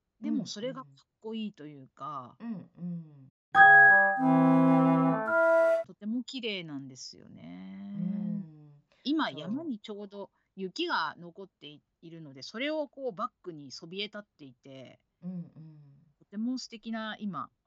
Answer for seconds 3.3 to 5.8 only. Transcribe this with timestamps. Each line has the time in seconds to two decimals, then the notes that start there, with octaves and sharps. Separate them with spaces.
3.55 C#3 G5 D#6 G6 G#6
3.88 G3
4.18 E3 C4
5.11 A3
5.27 E4 E5 F6